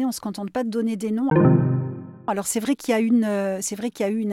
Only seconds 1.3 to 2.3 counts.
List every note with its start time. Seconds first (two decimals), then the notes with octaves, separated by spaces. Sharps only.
1.31 D#3
1.36 F3
1.40 G#2
1.45 C3